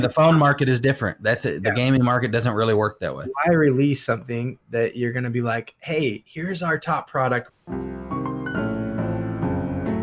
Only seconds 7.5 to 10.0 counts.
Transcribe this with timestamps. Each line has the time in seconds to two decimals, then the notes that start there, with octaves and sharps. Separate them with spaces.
7.67 C2 C3 F3
8.11 C2 C3 D#3 C#6
8.26 C6
8.46 F#6
8.54 A#1 A2 A3 C#4 F6
8.98 A1 A2 F3 C4
9.42 F#1 F2 C#3 F3
9.85 A2 F#3 A3